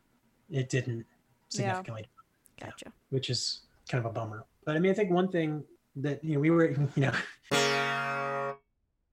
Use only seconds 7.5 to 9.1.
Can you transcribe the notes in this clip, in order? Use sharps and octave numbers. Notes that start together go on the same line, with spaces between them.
C#3 A#3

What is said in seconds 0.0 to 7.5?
it didn't significantly Gotcha. which is kind of a bummer. But I mean, I think one thing that you know we were, you know,